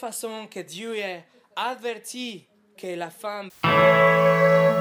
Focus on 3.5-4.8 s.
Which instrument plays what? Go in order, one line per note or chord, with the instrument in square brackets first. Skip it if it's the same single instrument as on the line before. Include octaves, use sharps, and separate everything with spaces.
[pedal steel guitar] E3 A3 E4 [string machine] C#5